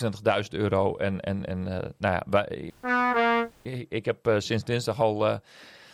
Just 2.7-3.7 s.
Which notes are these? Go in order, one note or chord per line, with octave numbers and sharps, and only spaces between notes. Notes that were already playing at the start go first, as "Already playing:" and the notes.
B3
A#3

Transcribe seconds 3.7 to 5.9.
ik- heb sinds dinsdag al eh,